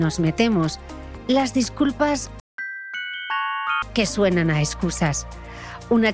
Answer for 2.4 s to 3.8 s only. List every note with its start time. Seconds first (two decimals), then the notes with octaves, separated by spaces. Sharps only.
2.58 G6 B6
2.94 F#6 C#7 F#7
3.14 G7
3.30 A5 C#6 F#6 G#6 A#6 F7
3.67 D#6 F6 C#7 D#7 G7